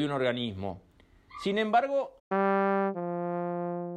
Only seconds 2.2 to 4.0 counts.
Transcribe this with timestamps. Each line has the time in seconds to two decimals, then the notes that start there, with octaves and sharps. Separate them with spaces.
2.32 G3
2.96 F3